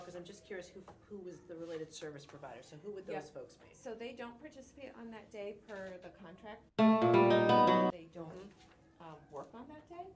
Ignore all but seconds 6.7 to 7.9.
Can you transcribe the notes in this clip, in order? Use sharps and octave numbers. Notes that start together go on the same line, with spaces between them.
A3
A#2
G3
D#4
B3
F#3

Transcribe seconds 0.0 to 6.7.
Because I'm just curious who, who was the related service provider? So who would those Yeah. folks be? So they don't participate on that day per the contract.